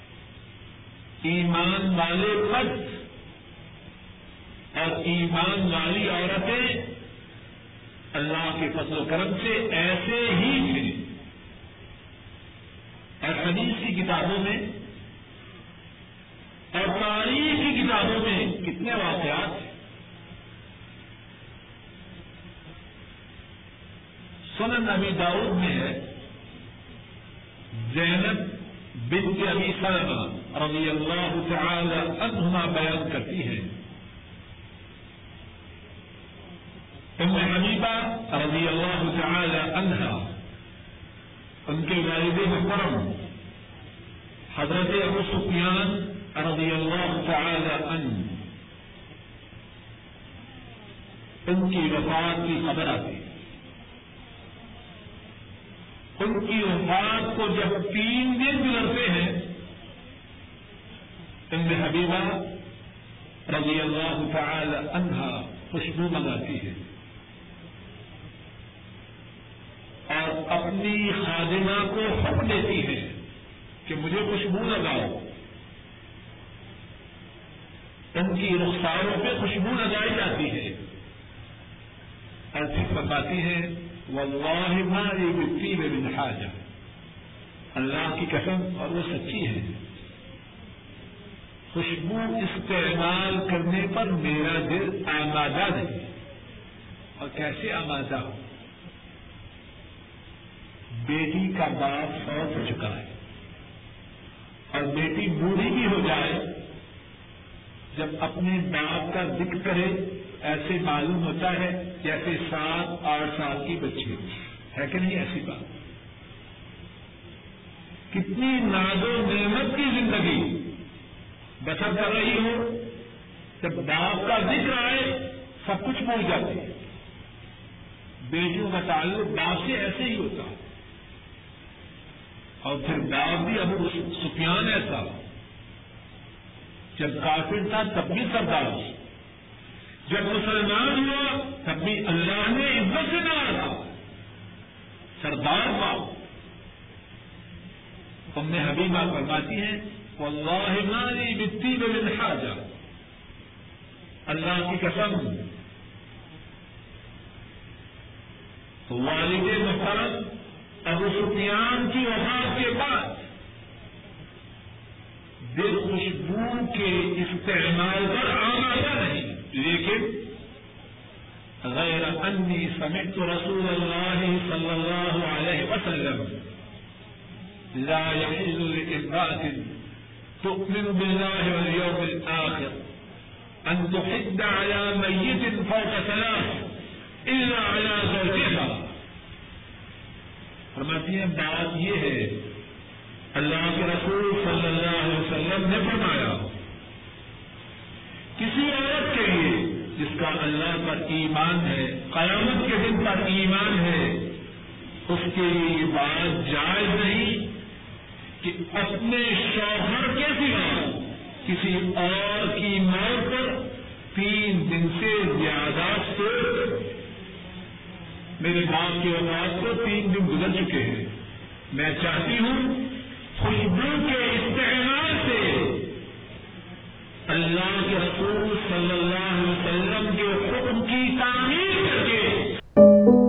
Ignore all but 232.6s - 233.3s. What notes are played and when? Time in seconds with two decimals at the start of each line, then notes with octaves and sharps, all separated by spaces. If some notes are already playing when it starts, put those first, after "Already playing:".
232.76 G#3 D5
233.07 B3